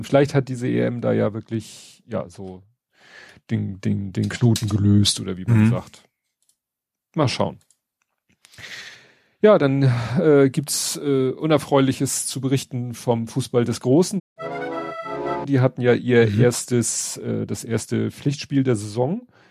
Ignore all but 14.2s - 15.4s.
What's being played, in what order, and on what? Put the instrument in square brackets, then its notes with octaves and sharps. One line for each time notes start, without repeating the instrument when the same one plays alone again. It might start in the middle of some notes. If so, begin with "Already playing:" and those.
[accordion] E2 C#3 E3 E5
F5
F#5
E5
D2 C#3 F3
E5